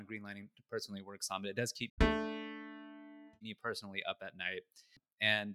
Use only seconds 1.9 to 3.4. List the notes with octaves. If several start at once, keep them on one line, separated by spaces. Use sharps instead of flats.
A3 D4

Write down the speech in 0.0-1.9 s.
Greenlining personally works on, but it does keep